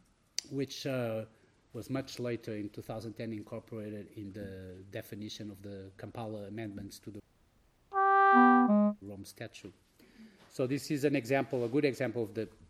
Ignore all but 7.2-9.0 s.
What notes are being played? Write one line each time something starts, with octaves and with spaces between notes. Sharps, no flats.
G4
B3
G#3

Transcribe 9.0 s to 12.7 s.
Rome Statute. So this is an example, a good example of the